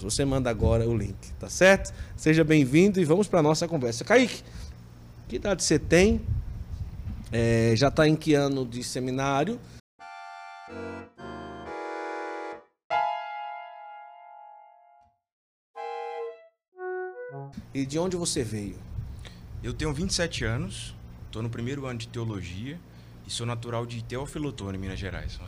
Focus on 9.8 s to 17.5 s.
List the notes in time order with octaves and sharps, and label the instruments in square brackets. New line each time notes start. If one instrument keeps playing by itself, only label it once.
[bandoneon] F5 G5 A5 D6 F#6
F#2 A#3 E4 A#4 B4 E6
D#2 C3 F#3 A#3 F4 G6
E4 F#4 G#4 A#4 B4 D5
[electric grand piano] E5 F5 G#5 A5 B5
[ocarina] A#4 [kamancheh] E5 [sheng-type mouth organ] G5 G#5 C6
[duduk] F#4
B4
C#3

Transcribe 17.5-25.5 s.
E de onde você veio? Eu tenho 27 anos, estou no primeiro ano de teologia e sou natural de Teófilo Otoni, Minas Gerais.